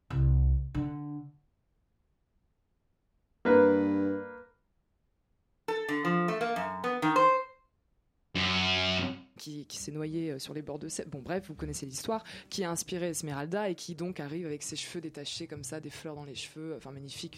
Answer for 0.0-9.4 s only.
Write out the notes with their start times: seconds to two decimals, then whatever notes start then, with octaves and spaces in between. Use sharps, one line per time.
0.10 C2
0.74 D3
3.45 G2 A#3 B4
5.68 A4
5.89 D3
6.05 F3
6.28 A3
6.41 A#3
6.56 F#2
6.84 B3
7.02 D#3
7.16 C5
8.35 F#2